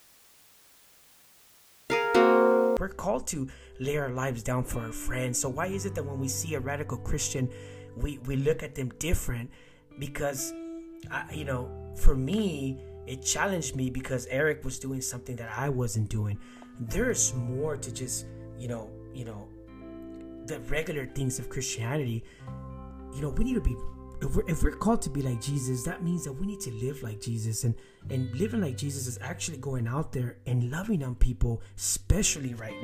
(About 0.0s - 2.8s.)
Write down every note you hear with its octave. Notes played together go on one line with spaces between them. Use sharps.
G#4 A#4 F5
A#3 C4 F#4